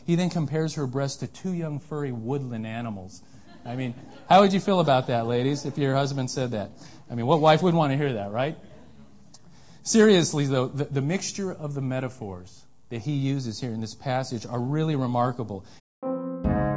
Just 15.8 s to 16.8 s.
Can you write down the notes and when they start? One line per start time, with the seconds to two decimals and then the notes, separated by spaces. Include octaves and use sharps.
16.03 F3 B3 C4
16.44 G#2 C#3